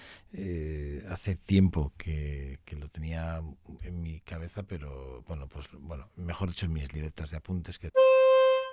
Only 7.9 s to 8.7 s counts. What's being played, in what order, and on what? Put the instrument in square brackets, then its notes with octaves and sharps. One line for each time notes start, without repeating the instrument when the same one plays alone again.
[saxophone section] C5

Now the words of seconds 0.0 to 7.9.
eh, hace tiempo que, que, lo tenía en mi cabeza, pero bueno, pues bueno, mejor dicho en mis libretas de apuntes que